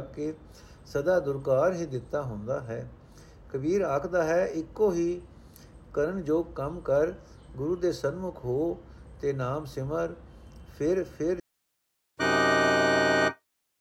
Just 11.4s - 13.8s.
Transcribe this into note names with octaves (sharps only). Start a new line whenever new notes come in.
F#2 C3 D#4 D#5 D6 F#6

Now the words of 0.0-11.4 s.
ਕੇ ਸਦਾ ਦੁਰਕਾਰ ਹੀ ਦਿੱਤਾ ਹੁੰਦਾ ਹੈ। ਕਬੀਰ ਆਖਦਾ ਹੈ, ਇੱਕੋ ਹੀ ਕਰਨ ਜੋ ਕੰਮ ਕਰ, ਗੁਰੂ ਦੇ ਸਨਮੁਖ ਹੋ ਤੇ ਨਾਮ ਸਿਮਰ, ਫਿਰ ਫਿਰ